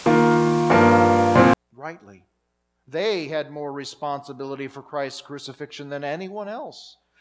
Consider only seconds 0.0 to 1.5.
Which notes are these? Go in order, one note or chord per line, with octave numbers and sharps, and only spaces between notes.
D#3 A#3 F4
G2 F3 A#3
A#2 F3 C4